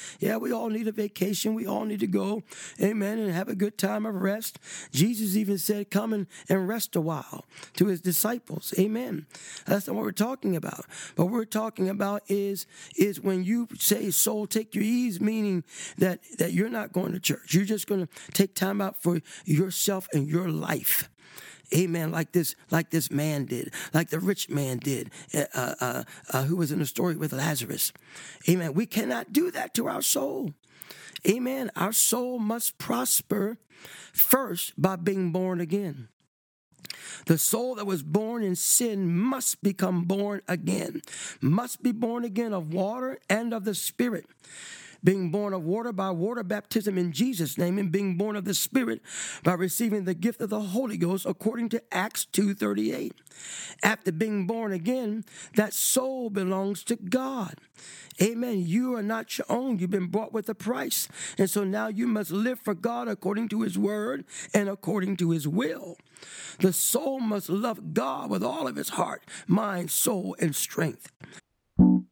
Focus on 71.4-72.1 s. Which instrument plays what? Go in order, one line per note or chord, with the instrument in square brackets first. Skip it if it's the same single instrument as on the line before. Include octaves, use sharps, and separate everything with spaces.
[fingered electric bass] F#3 B3 D4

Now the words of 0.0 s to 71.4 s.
Yeah, we all need a vacation. We all need to go, amen, and have a good time of rest. Jesus even said, come and, and rest a while to his disciples. Amen. That's not what we're talking about. But what we're talking about is, is when you say, soul, take your ease, meaning that, that you're not going to church. You're just going to take time out for yourself and your life amen, like this, like this man did, like the rich man did, uh, uh, uh, uh, who was in the story with Lazarus. Amen. We cannot do that to our soul. Amen. Our soul must prosper first by being born again. The soul that was born in sin must become born again, must be born again of water and of the Spirit being born of water by water baptism in Jesus' name, and being born of the Spirit by receiving the gift of the Holy Ghost according to Acts 2.38. After being born again, that soul belongs to God. Amen. You are not your own. You've been bought with a price. And so now you must live for God according to his word and according to his will. The soul must love God with all of its heart, mind, soul, and strength.